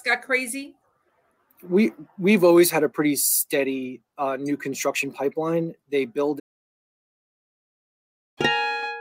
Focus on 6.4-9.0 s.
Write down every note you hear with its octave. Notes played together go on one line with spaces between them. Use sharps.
A#4 G#5 A#5